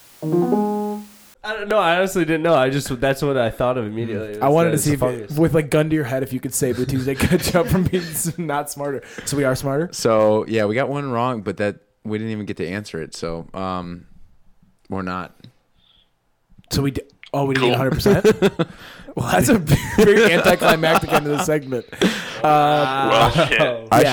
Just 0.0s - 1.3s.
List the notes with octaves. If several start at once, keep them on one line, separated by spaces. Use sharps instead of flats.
D#3
F3
B3
G#3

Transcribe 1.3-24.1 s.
I don't know. I honestly didn't know. I just that's what I thought of immediately. I wanted to see if, fungus. with like gun to your head, if you could save the Tuesday catch up from being not smarter. So we are smarter. So yeah, we got one wrong, but that we didn't even get to answer it. So um, we're not. So we did. Oh, we didn't get 100. percent Well, that's a very anticlimactic end of the segment. Uh, Well, shit. I Yeah.